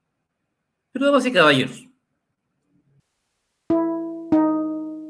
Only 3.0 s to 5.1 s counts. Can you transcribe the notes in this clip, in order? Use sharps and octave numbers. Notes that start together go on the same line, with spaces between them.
E4
D#4